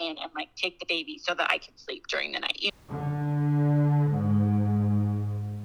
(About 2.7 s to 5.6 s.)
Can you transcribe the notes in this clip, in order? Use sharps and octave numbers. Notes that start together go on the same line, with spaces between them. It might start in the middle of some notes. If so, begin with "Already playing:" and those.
D3
G#2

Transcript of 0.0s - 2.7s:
in and like take the baby so that I can sleep during the night, you